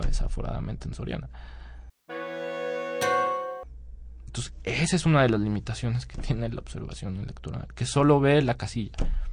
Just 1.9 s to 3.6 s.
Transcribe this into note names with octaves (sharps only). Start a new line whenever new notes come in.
E3 B3 C#5
F#4 C5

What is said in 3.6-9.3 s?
Entonces, esa es una de las limitaciones que tiene la observación electoral, que solo ve la casilla,